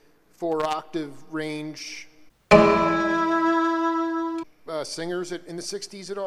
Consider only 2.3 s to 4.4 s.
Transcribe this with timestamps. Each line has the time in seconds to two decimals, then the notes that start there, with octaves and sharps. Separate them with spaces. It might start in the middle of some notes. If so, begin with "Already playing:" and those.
2.51 G#3 E4 D5